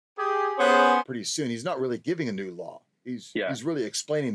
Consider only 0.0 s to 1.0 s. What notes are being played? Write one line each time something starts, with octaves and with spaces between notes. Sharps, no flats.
G4 G#4
B3 C#4 G#4 C5